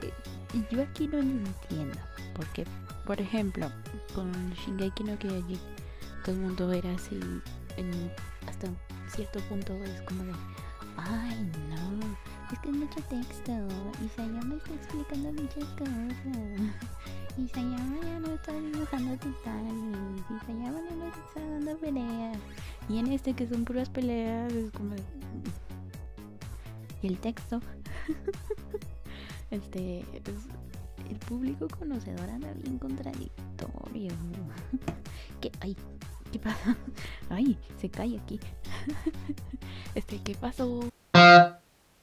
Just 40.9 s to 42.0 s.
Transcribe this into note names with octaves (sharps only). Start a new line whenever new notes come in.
F3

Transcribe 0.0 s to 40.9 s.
eh, yo aquí no entiendo porque por ejemplo con Shingeki no Kyojin todo el mundo era así en, hasta cierto punto es como de ay no es que es mucho texto y Sayama está explicando muchas cosas y Sayama ya no está dibujando titanes y Sayama no está dando peleas y en este que son puras peleas es como y el texto este el público conocedor anda bien contradictorio ¿Qué? ay ¿qué pasa? ay se cae aquí este ¿qué pasó